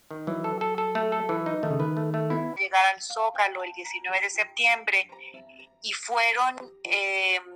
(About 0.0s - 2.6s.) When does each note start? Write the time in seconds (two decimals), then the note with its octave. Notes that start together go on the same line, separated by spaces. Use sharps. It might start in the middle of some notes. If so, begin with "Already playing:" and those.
0.11 D#3
0.27 E3 F#3
0.44 A4
0.61 A4
0.78 A4
0.95 A3
1.12 A4
1.29 E3
1.46 D#4
1.63 D#3 A3
1.70 C#3
1.80 D#3 B4
1.97 A3
2.14 A3
2.30 B3 E4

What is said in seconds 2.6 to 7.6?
llegar al Zócalo el 19 de septiembre y fueron eh,